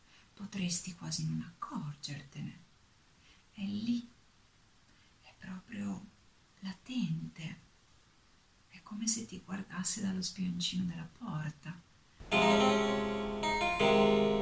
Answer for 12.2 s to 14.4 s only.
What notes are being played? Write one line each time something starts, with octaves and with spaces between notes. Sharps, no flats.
C3 F3 G#3 F4
D#4
C#4
C4
C#4
D#4
F4
C3 D#3 G#3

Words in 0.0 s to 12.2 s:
potresti quasi non accorgertene. È lì, è proprio latente. È come se ti guardasse dallo spioncino della porta,